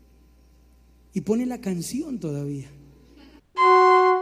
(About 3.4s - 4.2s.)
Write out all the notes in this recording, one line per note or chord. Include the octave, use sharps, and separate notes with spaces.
F#4 C6